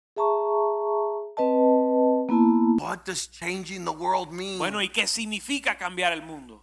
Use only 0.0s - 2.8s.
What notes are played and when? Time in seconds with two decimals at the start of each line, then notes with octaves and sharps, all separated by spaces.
0.16 G#4 E5 A5 A#5 C#6
1.37 C4 B4 D#5 A5
2.29 A#3 B3 E4 A5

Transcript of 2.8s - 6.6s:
what does changing the world mean? Bueno, ¿y qué significa cambiar el mundo?